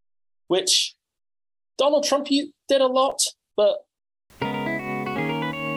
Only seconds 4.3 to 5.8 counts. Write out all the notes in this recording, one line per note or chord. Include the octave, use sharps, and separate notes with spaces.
C#3 G#3 B3 A#4
A#4
E4
F#4
F#4
D#3 A#3 C#4 G#4
A#4
B4
C#5